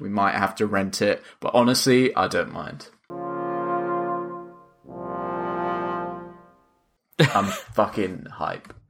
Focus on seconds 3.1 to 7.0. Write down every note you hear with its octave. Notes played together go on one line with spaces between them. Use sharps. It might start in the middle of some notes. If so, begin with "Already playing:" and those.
Already playing: C#3 F3 A#3 F4
C2 A#2 F3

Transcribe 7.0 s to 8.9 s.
I'm fucking hype.